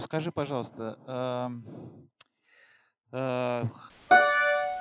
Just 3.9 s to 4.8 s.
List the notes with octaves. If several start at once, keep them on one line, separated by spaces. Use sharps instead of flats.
D5 F#5